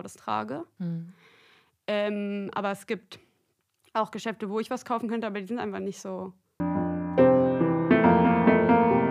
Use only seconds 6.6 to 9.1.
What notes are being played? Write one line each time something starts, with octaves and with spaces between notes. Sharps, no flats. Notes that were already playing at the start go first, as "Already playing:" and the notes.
Already playing: F2 D4
F2
C3 C4
E3
A3
F2 A#3
A#3
F2 A3
A#3
C3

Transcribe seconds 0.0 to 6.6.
das trage. Hm. Ähm, aber es gibt auch Geschäfte, wo ich was kaufen könnte, aber die sind einfach nicht so